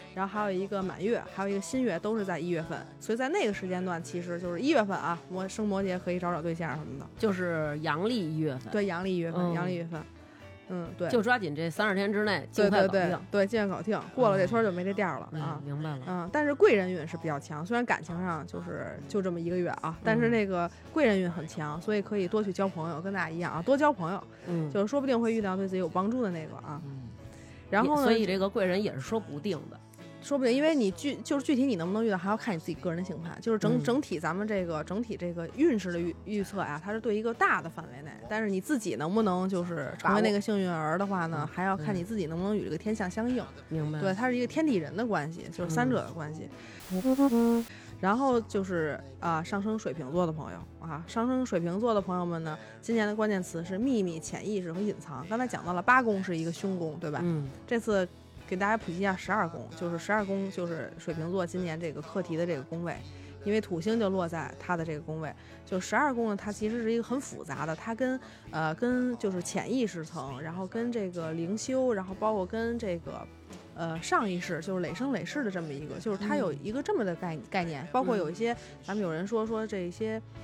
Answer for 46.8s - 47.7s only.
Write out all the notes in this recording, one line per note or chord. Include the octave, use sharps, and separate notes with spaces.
F#3
C4
C#4
A#3